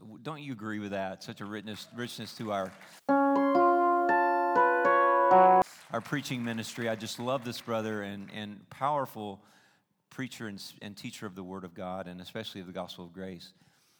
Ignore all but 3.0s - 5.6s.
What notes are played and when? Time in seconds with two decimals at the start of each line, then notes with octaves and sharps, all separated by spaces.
3.09 C#4
3.35 C6
3.55 F4
4.09 A5
4.55 B4
4.85 C#5
5.31 F#3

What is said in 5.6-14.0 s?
our preaching ministry. I just love this brother and, and powerful preacher and, and teacher of the Word of God, and especially of the gospel of grace.